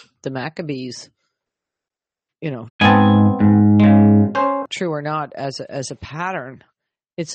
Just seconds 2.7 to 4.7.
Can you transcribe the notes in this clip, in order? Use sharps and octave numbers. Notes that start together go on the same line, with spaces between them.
G#2 B3 C4 D#5 G#5 A5
G#2
C#3 G#3
C#4 C5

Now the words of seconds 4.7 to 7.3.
true or not, as a, as a pattern, it's